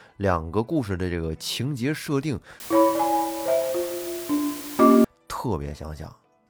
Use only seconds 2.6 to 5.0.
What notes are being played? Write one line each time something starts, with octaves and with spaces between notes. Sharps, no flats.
E4 C#5 B5
D5 G#5
C5 E5
F4
D4
A#3 C#4 F4 G4 D#5 D6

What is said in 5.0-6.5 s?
特别相像。